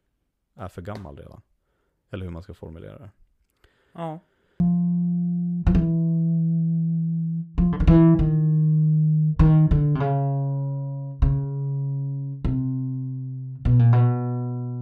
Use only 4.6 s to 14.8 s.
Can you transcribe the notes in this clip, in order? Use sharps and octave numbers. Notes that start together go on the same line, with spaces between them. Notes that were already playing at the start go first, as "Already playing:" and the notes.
Already playing: F3
F3
E3
F3
D3
D#3
E3
D#3
D#3
D3
C3
C#3
C#3
C3
B2
A#2
B2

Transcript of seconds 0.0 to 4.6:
Är för gammal redan. Eller hur man ska formulera det. Ja.